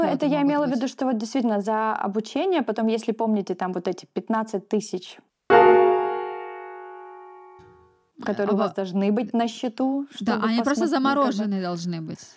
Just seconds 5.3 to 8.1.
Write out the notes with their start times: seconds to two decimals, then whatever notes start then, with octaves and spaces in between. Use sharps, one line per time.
5.50 F#4 G#4 A#4 F5 A5